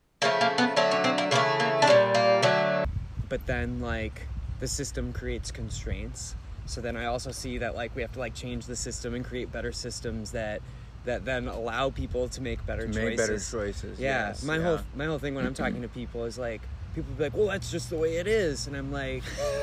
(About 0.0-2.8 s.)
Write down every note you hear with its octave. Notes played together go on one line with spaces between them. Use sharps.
C#3 F3 A3 A#3
A#3
B3
D3 F#3 A3 C4
C#4
C4
A#3
C#3 E3 A3 A#3
A#3
D4
A#2 G3 C#4
A#3
D3 F#3 A3